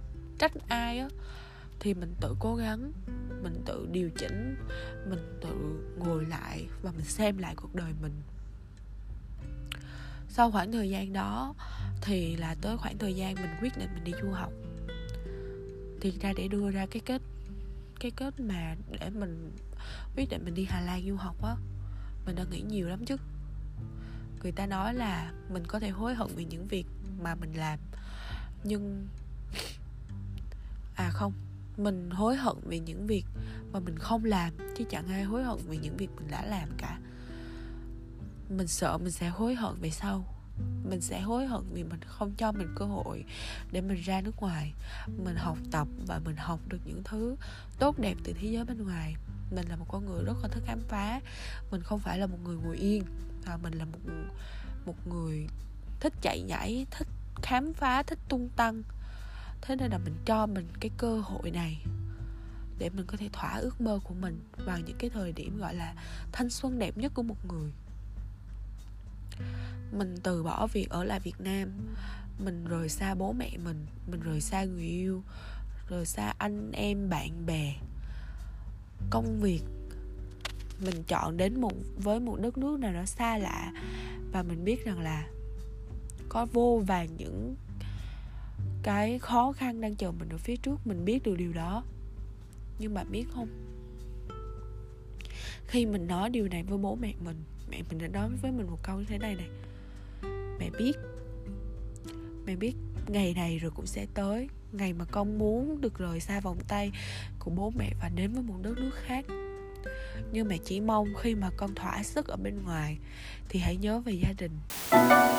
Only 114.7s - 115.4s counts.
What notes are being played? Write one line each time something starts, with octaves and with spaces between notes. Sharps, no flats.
B2 B3 E4 E5 A5
D5 F#5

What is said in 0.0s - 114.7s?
trách ai á, thì mình tự cố gắng, mình tự điều chỉnh, mình tự ngồi lại và mình xem lại cuộc đời mình sau khoảng thời gian đó thì là tới khoảng thời gian mình quyết định mình đi du học. Thì ra để đưa ra cái kết cái kết mà để mình quyết định mình đi Hà Lan du học á, mình đã nghĩ nhiều lắm chứ. Người ta nói là mình có thể hối hận vì những việc mà mình làm, nhưng à không, mình hối hận vì những việc mà mình không làm, chứ chẳng ai hối hận vì những việc mình đã làm cả mình sợ mình sẽ hối hận về sau. Mình sẽ hối hận vì mình không cho mình cơ hội để mình ra nước ngoài. Mình học tập và mình học được những thứ tốt đẹp từ thế giới bên ngoài. Mình là một con người rất là thích khám phá. Mình không phải là một người ngồi yên, mà mình là một một người thích chạy nhảy, thích khám phá, thích tung tăng. Thế nên là mình cho mình cái cơ hội này để mình có thể thỏa ước mơ của mình vào những cái thời điểm gọi là thanh xuân đẹp nhất của một người mình từ bỏ việc ở lại Việt Nam. Mình rời xa bố mẹ mình. Mình rời xa người yêu. Rời xa anh em, bạn bè. Công việc mình chọn đến một, với một đất nước nào đó xa lạ. Và mình biết rằng là có vô vàng những cái khó khăn đang chờ mình ở phía trước. Mình biết được điều đó. Nhưng mà biết không? Khi mình nói điều này với bố mẹ mình mẹ, mình đã nói với mình một câu như thế này này. Mẹ biết mẹ biết ngày này rồi cũng sẽ tới. Ngày mà con muốn được rời xa vòng tay của bố mẹ và đến với một đất nước khác. Nhưng mẹ chỉ mong khi mà con thỏa sức ở bên ngoài thì hãy nhớ về gia đình